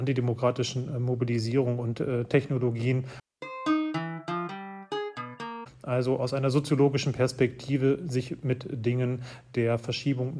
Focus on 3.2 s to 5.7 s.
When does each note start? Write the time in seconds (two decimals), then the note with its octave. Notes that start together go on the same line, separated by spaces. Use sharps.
3.42 C5
3.66 D#4
3.94 E3
4.28 F3
4.49 G3
4.92 G#4
5.17 B2
5.40 A#3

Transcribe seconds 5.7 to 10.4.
Also aus einer soziologischen Perspektive sich mit Dingen der Verschiebung